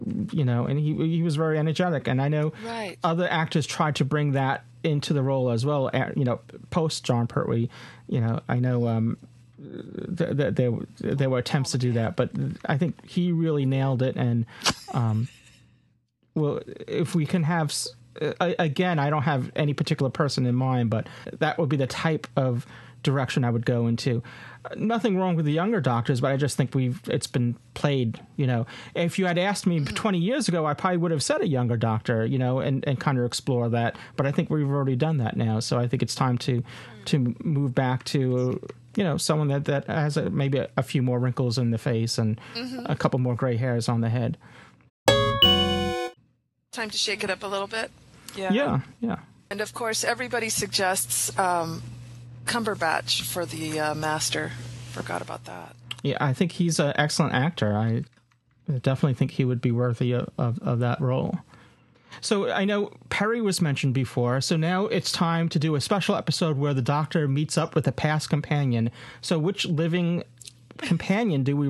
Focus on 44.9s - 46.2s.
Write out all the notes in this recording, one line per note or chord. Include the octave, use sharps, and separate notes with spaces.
G#1 A#2 G#4 C#5
F1 F2 G3 F4 B4 F#5 F#7